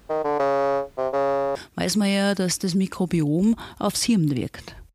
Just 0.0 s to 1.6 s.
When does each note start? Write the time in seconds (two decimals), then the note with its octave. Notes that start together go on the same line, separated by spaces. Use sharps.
0.09 D#3
0.24 D3
0.39 C#3
0.98 C3
1.13 C#3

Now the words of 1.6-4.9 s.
weiß man ja, dass das Mikrobiom aufs Hirn wirkt.